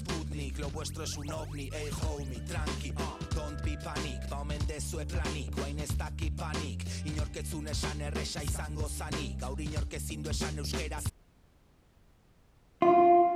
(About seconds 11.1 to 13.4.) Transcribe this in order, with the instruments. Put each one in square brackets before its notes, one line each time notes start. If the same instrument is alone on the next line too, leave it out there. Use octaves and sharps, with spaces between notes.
[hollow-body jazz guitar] F4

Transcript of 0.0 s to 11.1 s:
lo vuestro es un ovni Ey homie, tranqui, uh, don't be panic Ba omen dezue planik, guain ez daki panik Inorketzun esan erresa izango zanik Gaur inorkezin du esan euskeraz